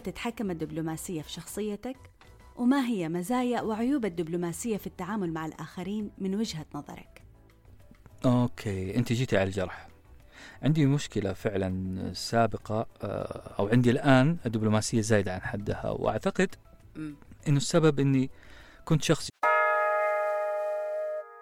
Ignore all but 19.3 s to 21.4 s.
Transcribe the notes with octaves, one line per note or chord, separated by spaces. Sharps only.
G#4 A#4 D#5 F5